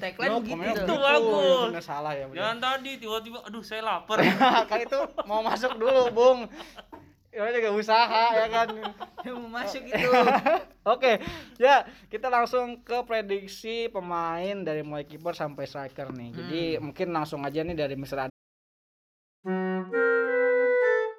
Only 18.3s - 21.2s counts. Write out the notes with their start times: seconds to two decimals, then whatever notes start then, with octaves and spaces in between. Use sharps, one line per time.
19.44 F#3
19.92 C4 A#4
20.27 B4
20.81 A4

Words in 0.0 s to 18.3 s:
tagline No, begitu tuh. Itu bagus. Ya, bener salah ya. bener. Jangan tadi tiba-tiba aduh saya lapar. kan itu mau masuk dulu, Bung. Ya juga usaha ya kan. Yang mau masuk itu. Oke, ya kita langsung ke prediksi pemain dari mulai kiper sampai striker nih. Jadi mungkin langsung aja nih dari Mr.